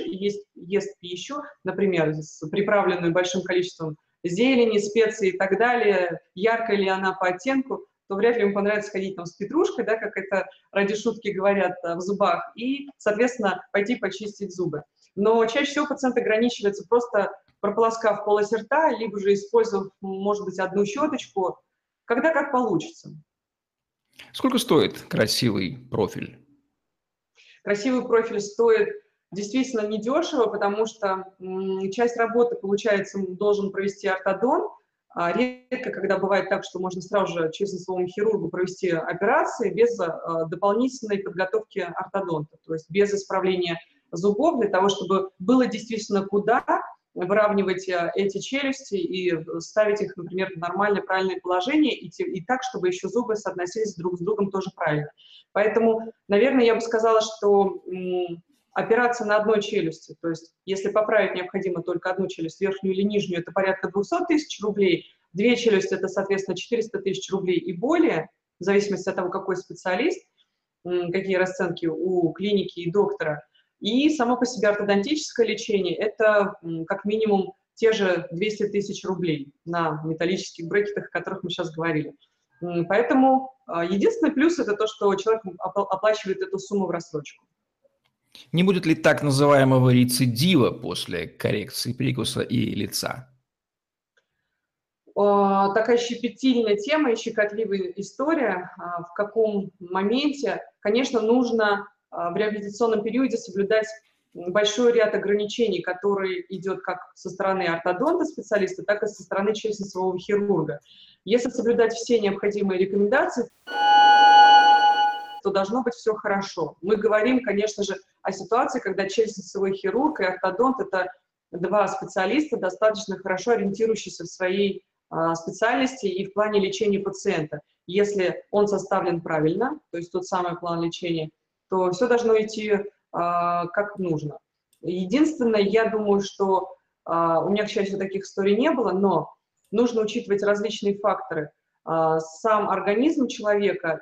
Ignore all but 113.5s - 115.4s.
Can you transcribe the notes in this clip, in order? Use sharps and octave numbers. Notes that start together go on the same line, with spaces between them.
G#5 F#6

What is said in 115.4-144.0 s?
то должно быть все хорошо. Мы говорим, конечно же, о ситуации, когда челюстно хирург и ортодонт– это два специалиста, достаточно хорошо ориентирующиеся в своей а, специальности и в плане лечения пациента. Если он составлен правильно, то есть тот самый план лечения, то все должно идти а, как нужно. Единственное, я думаю, что а, у меня, к счастью, таких историй не было, но нужно учитывать различные факторы. А, сам организм человека